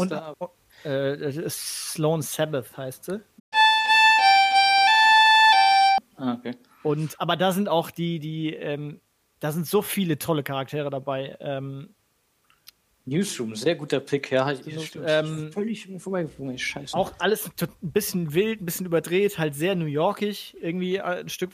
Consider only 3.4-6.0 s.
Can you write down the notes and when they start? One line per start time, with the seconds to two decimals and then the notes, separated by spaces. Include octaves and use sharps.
3.55 A5
3.87 A5
4.20 G5
4.53 G5
4.87 A5
5.53 G5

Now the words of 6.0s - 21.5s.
Ah, okay. Und aber da sind auch die, die, ähm, da sind so viele tolle Charaktere dabei. Ähm, Newsroom, sehr guter Pick, ja. Ich, ähm, völlig vorbeigeflogen, scheiße. Auch alles ein bisschen wild, ein bisschen überdreht, halt sehr New Yorkig, irgendwie ein Stück